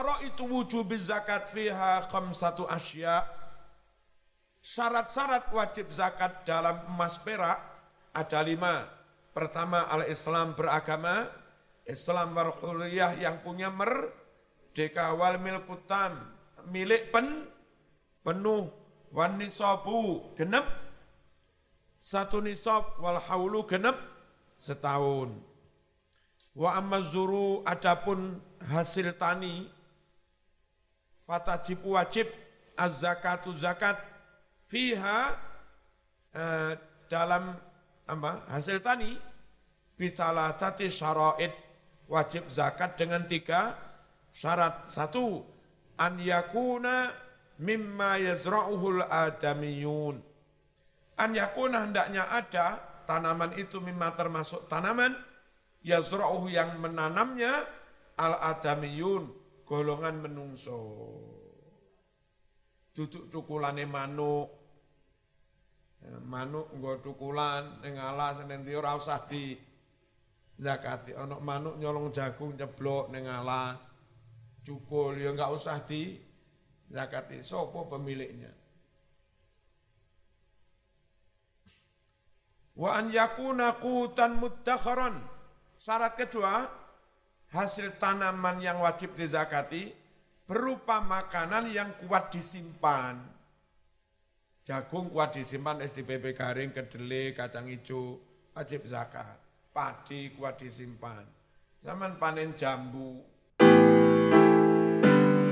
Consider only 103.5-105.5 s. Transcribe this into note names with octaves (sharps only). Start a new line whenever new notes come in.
A2 E3 B3 G4
E3 A3 E4 G4
D3 G3 B3